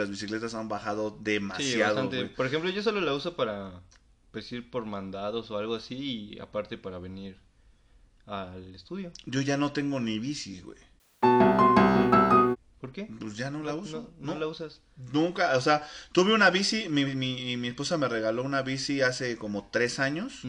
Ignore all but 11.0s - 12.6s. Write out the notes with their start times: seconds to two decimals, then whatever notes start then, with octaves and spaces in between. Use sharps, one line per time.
11.23 B2 A5
11.40 C2
11.59 B2 C6
11.77 C2
11.94 B2
12.12 C2 E6
12.30 B2 D#6